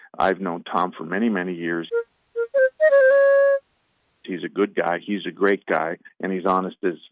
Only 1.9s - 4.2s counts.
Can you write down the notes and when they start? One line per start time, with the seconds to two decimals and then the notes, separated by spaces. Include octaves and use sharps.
1.92 A#4
2.36 A#4
2.54 C#5
2.59 C5
2.80 D#5
2.91 C#5
3.01 C5
3.10 C#5